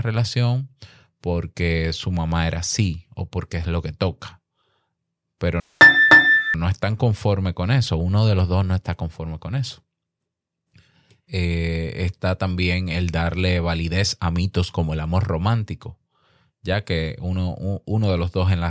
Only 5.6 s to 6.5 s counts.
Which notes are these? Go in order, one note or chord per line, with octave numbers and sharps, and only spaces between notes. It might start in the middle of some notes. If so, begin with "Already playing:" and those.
A6
A6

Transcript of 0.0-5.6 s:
relación porque su mamá era así o porque es lo que toca pero